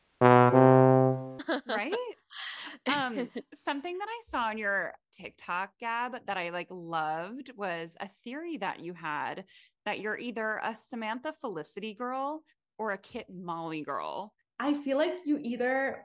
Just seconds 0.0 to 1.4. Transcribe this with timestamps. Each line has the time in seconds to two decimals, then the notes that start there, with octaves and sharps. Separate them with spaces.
0.21 B2
0.53 C3